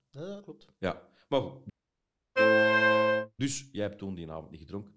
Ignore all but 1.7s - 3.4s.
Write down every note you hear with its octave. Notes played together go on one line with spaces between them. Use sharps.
A2 C5